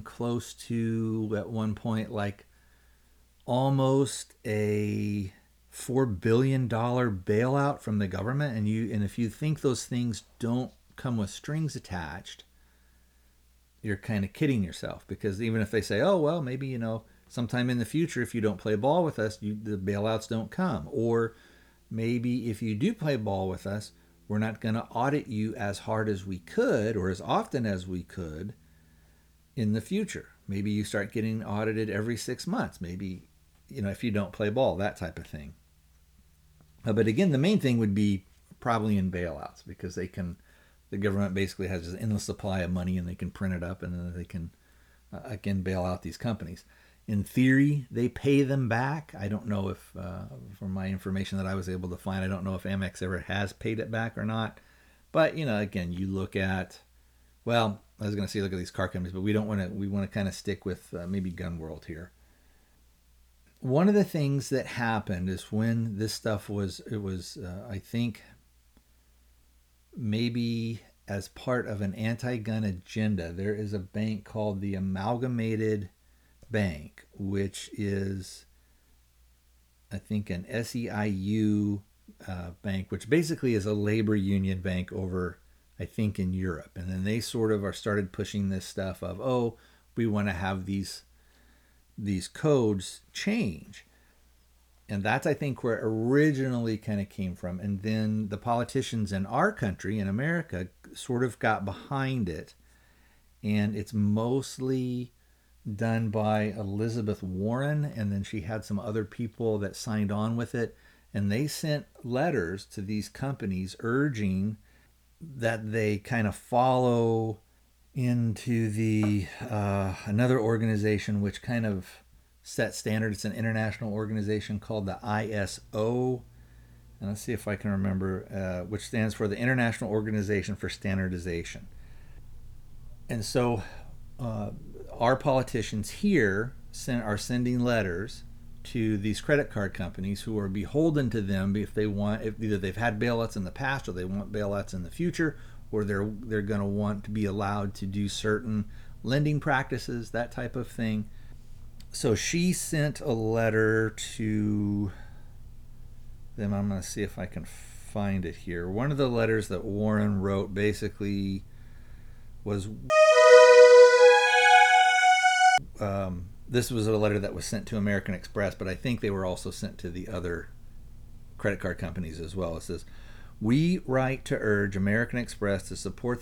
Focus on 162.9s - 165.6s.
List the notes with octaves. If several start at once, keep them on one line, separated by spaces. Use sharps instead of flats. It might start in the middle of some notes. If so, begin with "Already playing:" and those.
Already playing: D#5
B4
B4
G#5
F#5
F#5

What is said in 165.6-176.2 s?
um, this was a letter that was sent to American Express, but I think they were also sent to the other credit card companies as well. It says, We write to urge American Express to support